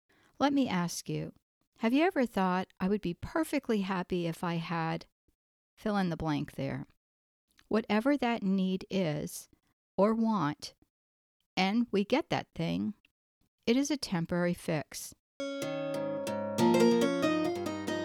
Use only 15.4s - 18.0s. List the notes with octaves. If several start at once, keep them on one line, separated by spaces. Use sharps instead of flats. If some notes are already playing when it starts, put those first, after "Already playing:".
Already playing: C#4 C#5
D#3
G#2
G#2
F3 A#3 A#4
C5
A#3 A#4
F3
C#4 C#5
G2 D#4 D#5
F4 F5
G2
D#4 D#5
F3 D#4 D#5